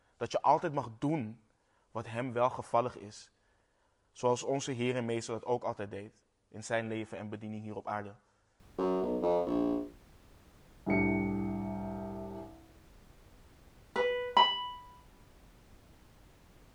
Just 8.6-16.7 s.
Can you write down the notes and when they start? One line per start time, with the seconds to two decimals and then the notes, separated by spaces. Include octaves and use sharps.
8.78 F#2
9.02 B1
9.22 F2
9.46 A#1
10.86 C2 A2 G3 D4 C#7
13.96 B4
14.37 B5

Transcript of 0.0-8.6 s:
Dat je altijd mag doen wat Hem welgevallig is. Zoals onze Heer en Meester dat ook altijd deed in zijn leven en bediening hier op aarde.